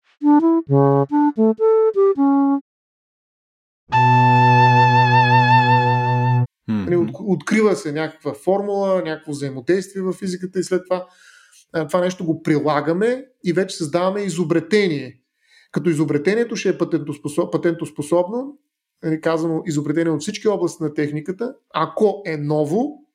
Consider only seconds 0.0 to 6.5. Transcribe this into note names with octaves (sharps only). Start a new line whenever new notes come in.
D4
E4
C#3
D4
A3
A4
G4
C#4
B2 A5